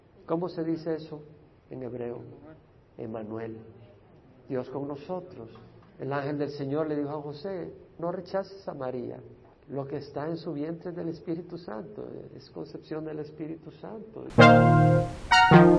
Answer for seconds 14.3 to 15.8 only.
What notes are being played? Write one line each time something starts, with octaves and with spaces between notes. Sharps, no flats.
A#2 D#3 C5 F5
F#5 A#5 F6
D#3 F3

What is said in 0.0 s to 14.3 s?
¿Cómo se dice eso en hebreo? Emanuel. Dios con nosotros. El ángel del Señor le dijo a José, no rechaces a María. Lo que está en su vientre es del Espíritu Santo, es concepción del Espíritu Santo.